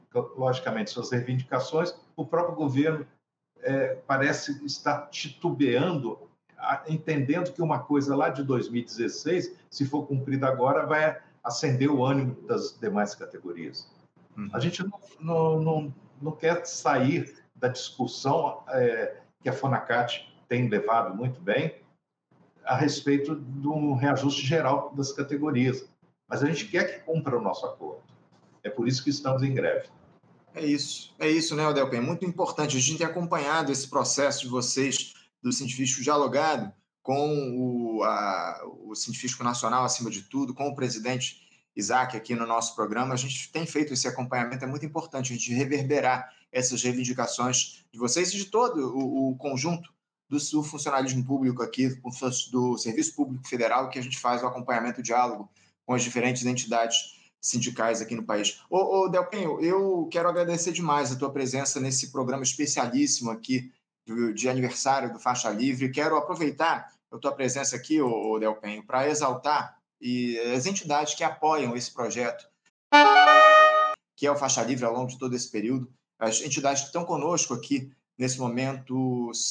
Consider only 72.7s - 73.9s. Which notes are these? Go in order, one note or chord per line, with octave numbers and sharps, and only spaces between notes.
D4
G#4
F#5
D#5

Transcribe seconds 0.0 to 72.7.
logicamente, suas reivindicações. O próprio governo é, parece estar titubeando, entendendo que uma coisa lá de 2016, se for cumprida agora, vai acender o ânimo das demais categorias. Uhum. A gente não, não, não, não, quer sair da discussão é, que a Fonacat tem levado muito bem a respeito de um reajuste geral das categorias. Mas a gente quer que cumpra o nosso acordo. É por isso que estamos em greve. É isso, é isso, né, Odelpen? É muito importante a gente ter acompanhado esse processo de vocês, do Científico Dialogado, com o, a, o Científico Nacional, acima de tudo, com o presidente Isaac aqui no nosso programa. A gente tem feito esse acompanhamento, é muito importante a gente reverberar essas reivindicações de vocês e de todo o, o conjunto do, do, funcionalismo público aqui, do Serviço Público Federal, que a gente faz o acompanhamento, o diálogo com as diferentes entidades sindicais aqui no país. Ô, ô Delpenho, eu quero agradecer demais a tua presença nesse programa especialíssimo aqui de, de aniversário do Faixa Livre. Quero aproveitar a tua presença aqui, ô, ô Delpenho, para exaltar e as entidades que apoiam esse projeto,